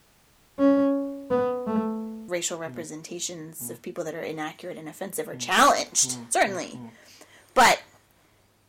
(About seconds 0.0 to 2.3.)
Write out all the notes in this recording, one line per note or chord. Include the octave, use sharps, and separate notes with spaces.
C#4
B3
A3